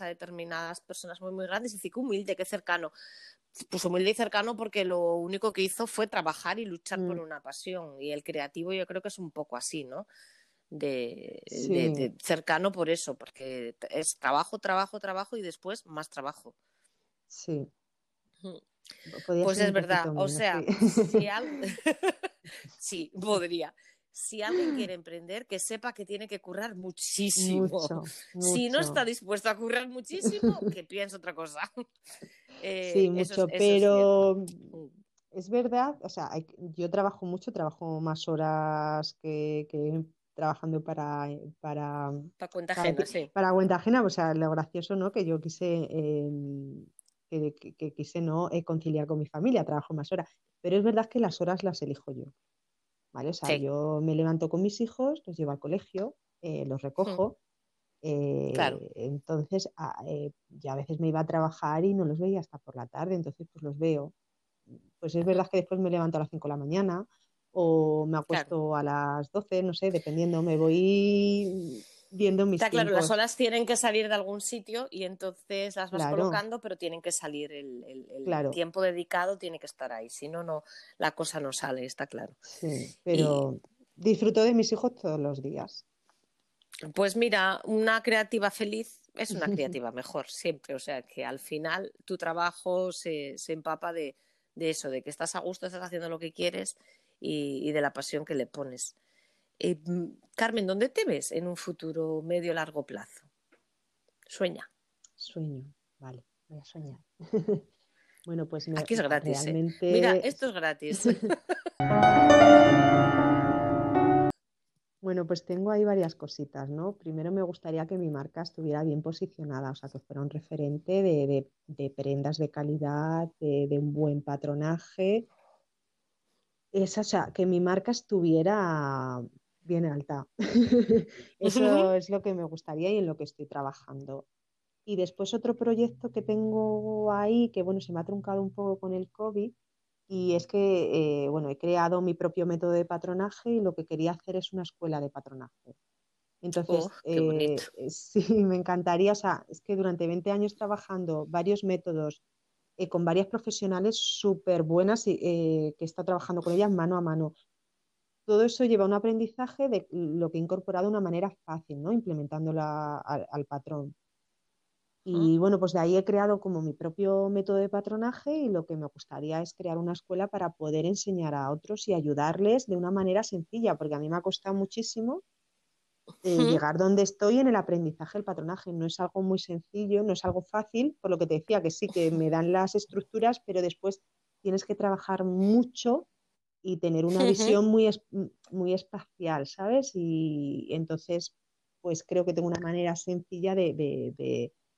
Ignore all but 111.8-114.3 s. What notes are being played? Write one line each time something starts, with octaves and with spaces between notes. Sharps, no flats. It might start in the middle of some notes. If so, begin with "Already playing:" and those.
Already playing: C#3 F#5
G#3
F#5
D4
D5
D4 F5
C#3
C#3
D4
C#3
C#3
D4 F#4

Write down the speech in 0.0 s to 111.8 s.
determinadas personas muy, muy grandes y decir, humilde, qué cercano. Pues humilde y cercano porque lo único que hizo fue trabajar y luchar por mm. una pasión. Y el creativo yo creo que es un poco así, ¿no? De, cercano por eso, porque es trabajo, trabajo, trabajo y después más trabajo. Sí. Pues es verdad, o sea, si sí, podría. Si alguien quiere emprender, que sepa que tiene que currar muchísimo. Si no está dispuesto a currar muchísimo, que piense otra cosa. Eh, sí, mucho, pero es, verdad, o sea, yo trabajo mucho, trabajo más horas que, trabajando para para, para cuenta ajena, sí. Para cuenta ajena, o sea, lo gracioso, ¿no? Que yo quise em, que, quise no eh, conciliar con mi familia, trabajo más horas. Pero es verdad que las horas las elijo yo. ¿Vale? O sea, yo me levanto con mis hijos, los llevo al colegio, eh, los recojo. Eh, entonces, a, ya a veces me iba a trabajar y no los veía hasta por la tarde, entonces pues los veo. Pues es verdad que después me levanto a las 5 de la mañana o me acuesto a las 12, no sé, dependiendo, me voy viendo mis Está claro, las olas tienen que salir de algún sitio y entonces las vas colocando, pero tienen que salir, el, tiempo dedicado tiene que estar ahí, si no, no, la cosa no sale, está claro. Sí, pero disfruto de mis hijos todos los días. Pues mira, una creativa feliz es una creativa mejor, siempre. O sea, que al final tu trabajo se, empapa de, eso, de que estás a gusto, estás haciendo lo que quieres y, de la pasión que le pones. Eh, Carmen, ¿dónde te ves en un futuro medio largo plazo? Sueña. Sueño, vale, voy a soñar. bueno, pues aquí es gratis. ¿eh? Mira, esto es gratis.